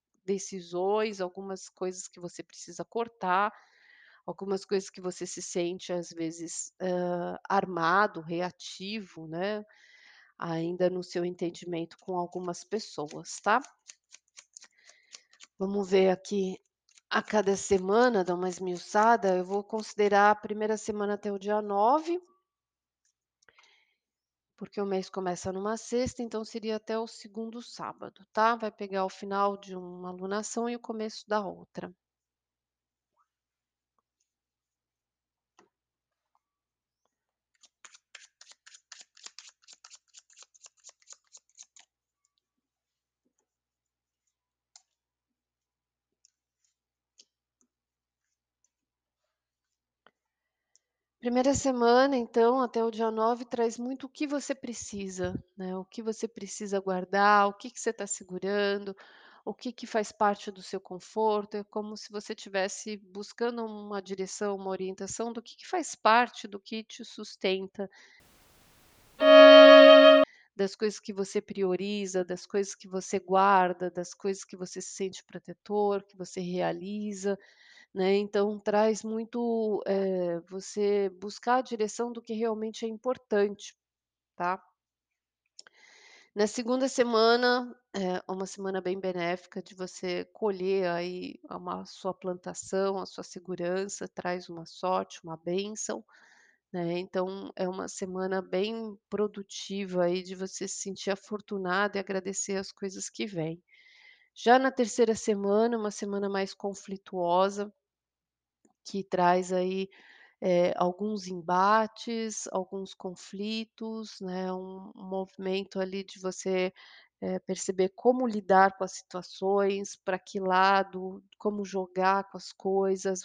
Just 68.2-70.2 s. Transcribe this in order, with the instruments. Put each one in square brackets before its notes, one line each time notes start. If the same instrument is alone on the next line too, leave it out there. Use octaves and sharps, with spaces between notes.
[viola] C#4 D#5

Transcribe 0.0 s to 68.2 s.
decisões, algumas coisas que você precisa cortar, algumas coisas que você se sente às vezes, hã, armado, reativo, né, ainda no seu entendimento com algumas pessoas, tá? Vamos ver aqui a cada semana, dar uma esmiuçada, eu vou considerar a primeira semana até o dia 9 porque o mês começa numa sexta, então seria até o segundo sábado, tá? Vai pegar o final de uma alunação e o começo da outra. Primeira semana, então, até o dia 9, traz muito o que você precisa, né, o que você precisa guardar, o que que você está segurando, o que que faz parte do seu conforto, é como se você estivesse buscando uma direção, uma orientação do que que faz parte do que te sustenta,